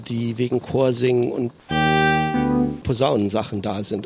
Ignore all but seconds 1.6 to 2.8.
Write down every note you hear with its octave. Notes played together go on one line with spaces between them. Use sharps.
D#2 G4 G6
D2 B3